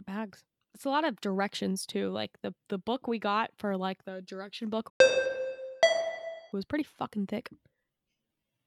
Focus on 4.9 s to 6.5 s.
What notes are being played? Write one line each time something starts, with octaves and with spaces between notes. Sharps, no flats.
C5
E5